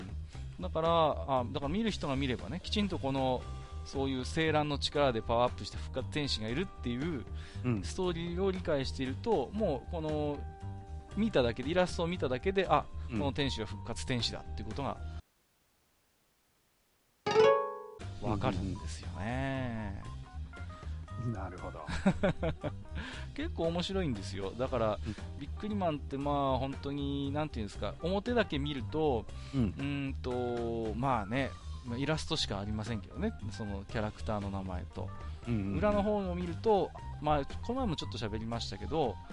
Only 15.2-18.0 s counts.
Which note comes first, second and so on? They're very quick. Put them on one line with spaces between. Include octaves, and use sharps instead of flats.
G#4 A#5 A4 B4 C#5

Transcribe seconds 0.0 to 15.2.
ん、だからあだから見る人が見ればねきちんとこのそういう精卵の力でパワーアップした復活天使がいるっていうストーリーを理解していると、もうこの見ただけでイラストを見ただけであこの天使は復活天使だっていうことが